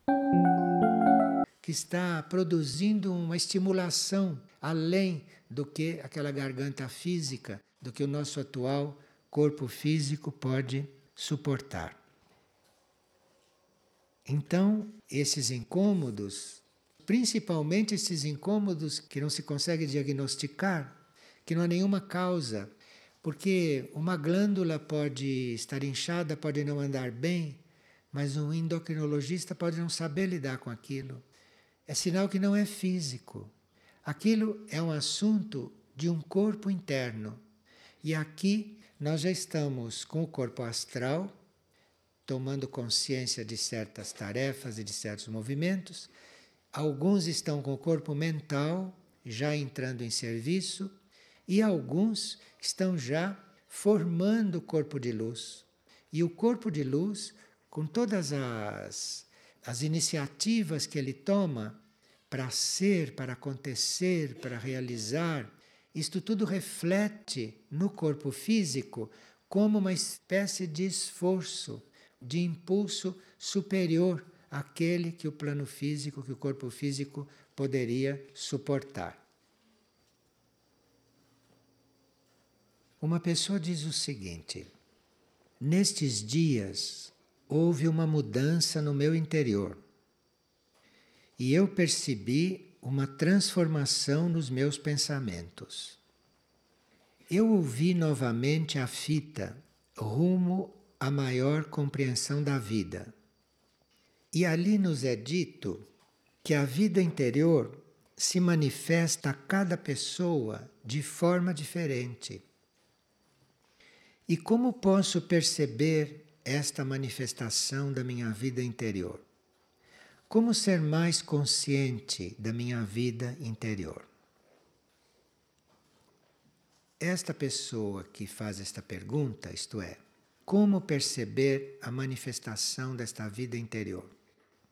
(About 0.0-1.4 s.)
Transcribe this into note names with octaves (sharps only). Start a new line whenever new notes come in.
C#4 G5
F3
F#5
F4
A3 F5
F5
C#4 F#5
E5